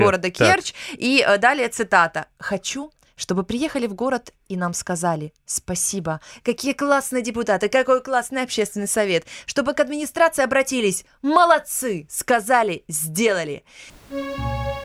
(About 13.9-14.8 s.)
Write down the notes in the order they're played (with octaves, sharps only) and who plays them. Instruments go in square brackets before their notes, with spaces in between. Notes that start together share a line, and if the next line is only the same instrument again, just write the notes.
[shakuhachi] C#4 [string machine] C#5
[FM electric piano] C2 A#2 [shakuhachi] G#5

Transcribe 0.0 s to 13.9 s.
города так. Керчь, и э, далее цитата, «Хочу, чтобы приехали в город и нам сказали спасибо. Какие классные депутаты, какой классный общественный совет. Чтобы к администрации обратились. Молодцы! Сказали, сделали.